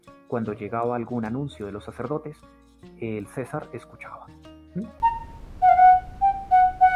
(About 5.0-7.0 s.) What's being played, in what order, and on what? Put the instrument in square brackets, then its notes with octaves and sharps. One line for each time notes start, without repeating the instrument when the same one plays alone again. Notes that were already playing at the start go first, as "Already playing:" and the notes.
[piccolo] A#5
F#5
F5
F#5
G5
F#5
F#5